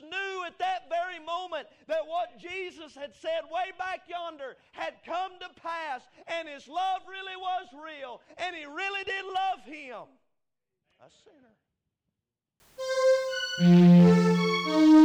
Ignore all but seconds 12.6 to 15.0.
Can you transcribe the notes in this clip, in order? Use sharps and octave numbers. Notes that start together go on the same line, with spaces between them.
C5
F#6
F3
A4
C#6
D#4